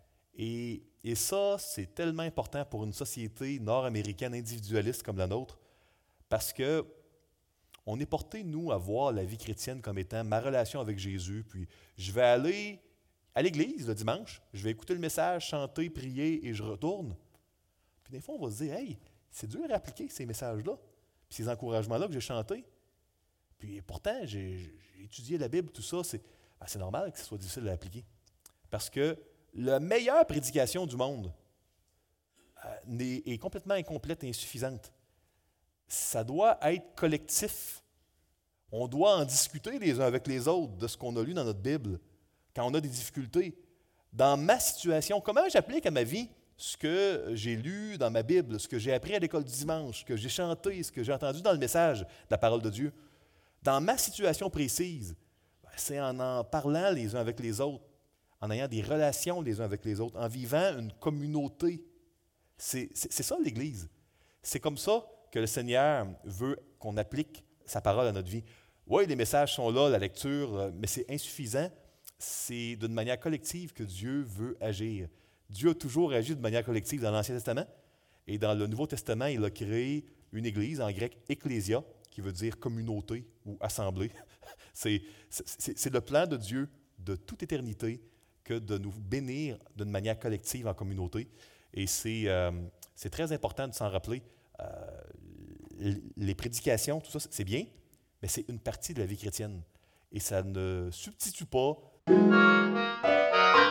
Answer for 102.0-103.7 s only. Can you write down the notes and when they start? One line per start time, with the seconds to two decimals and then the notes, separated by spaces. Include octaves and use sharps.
102.07 E3 F#3 G#3
102.31 A#3 C#5 F6
102.74 A#3
103.03 B3 D5 E5
103.32 F#3 A#4 D#5
103.54 A#3 A#4 B4 C6 G6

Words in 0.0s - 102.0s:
et, ça, c'est tellement important pour une société nord-américaine individualiste comme la nôtre, parce que on est porté, nous, à voir la vie chrétienne comme étant ma relation avec Jésus, puis je vais aller à l'église le dimanche, je vais écouter le message, chanter, prier, et je retourne. Puis des fois, on va se dire, hey, c'est dur à appliquer ces messages-là, puis ces encouragements-là que j'ai chantés. Puis pourtant, j'ai étudié la Bible, tout ça, c'est ben, normal que ce soit difficile à appliquer. Parce que la meilleure prédication du monde euh, est complètement incomplète et insuffisante ça doit être collectif. On doit en discuter les uns avec les autres de ce qu'on a lu dans notre Bible quand on a des difficultés. Dans ma situation, comment j'applique à ma vie ce que j'ai lu dans ma Bible, ce que j'ai appris à l'école du dimanche, ce que j'ai chanté, ce que j'ai entendu dans le message de la parole de Dieu? Dans ma situation précise, ben, c'est en en parlant les uns avec les autres, en ayant des relations les uns avec les autres, en vivant une communauté. C'est ça l'Église. C'est comme ça que le Seigneur veut qu'on applique sa parole à notre vie. Oui, les messages sont là, la lecture, euh, mais c'est insuffisant. C'est d'une manière collective que Dieu veut agir. Dieu a toujours agi de manière collective dans l'Ancien Testament. Et dans le Nouveau Testament, il a créé une église, en grec ecclésia, qui veut dire communauté ou assemblée. c'est, le plan de Dieu de toute éternité que de nous bénir d'une manière collective en communauté. Et c'est, euh, très important de s'en rappeler. Euh, les prédications, tout ça, c'est bien, mais c'est une partie de la vie chrétienne. Et ça ne substitue pas